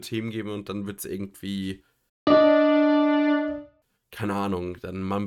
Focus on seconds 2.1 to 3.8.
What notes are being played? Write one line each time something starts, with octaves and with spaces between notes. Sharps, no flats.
D4 D5 D#5